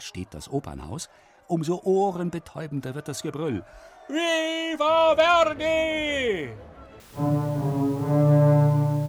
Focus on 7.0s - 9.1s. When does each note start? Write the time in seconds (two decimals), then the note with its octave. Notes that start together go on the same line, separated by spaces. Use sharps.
7.16 A#2 D3
7.58 C#3
8.00 A#2 D3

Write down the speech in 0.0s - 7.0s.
steht das Opernhaus, umso ohrenbetäubender wird das Gebrüll. Viva Verdi!